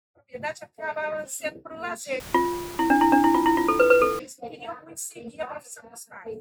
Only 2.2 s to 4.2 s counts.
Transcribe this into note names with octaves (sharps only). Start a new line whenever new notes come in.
F4
E4
D4
E4
D4
E4
F4
E4
F4
A4
B4
B4
A4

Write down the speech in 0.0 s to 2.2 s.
propriedade acabava sendo para o lazer.